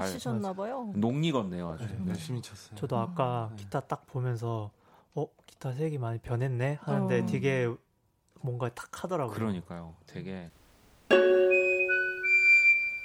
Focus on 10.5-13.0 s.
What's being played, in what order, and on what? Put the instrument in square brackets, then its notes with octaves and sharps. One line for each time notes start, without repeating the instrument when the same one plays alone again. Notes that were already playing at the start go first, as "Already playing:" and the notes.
[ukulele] F#4 C#5
[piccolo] D#7
F#6
D7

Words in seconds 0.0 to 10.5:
잘 치셨나 봐요. 녹익었네요 아주. 네, 네. 열심히 쳤어요. 저도 아까 네. 기타 딱 보면서 어 기타 색이 많이 변했네 하는데 어. 되게 뭔가 탁 하더라고요. 그러니까요. 되게